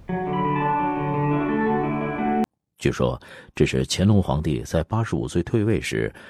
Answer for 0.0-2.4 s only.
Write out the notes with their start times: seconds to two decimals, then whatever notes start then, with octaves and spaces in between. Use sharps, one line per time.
0.09 F#3
0.27 D3
0.33 B5
0.45 D3
0.56 A5
0.62 D4
0.79 F#3
0.97 D3
1.14 D3
1.31 D4 E4
1.40 F#4
1.48 A3 A4
1.61 A4
1.66 D3 F#4
1.83 D3 E4
2.01 D4 E4
2.18 A3 F#4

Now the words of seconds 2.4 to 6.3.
据说这是乾隆皇帝在八十五岁退位时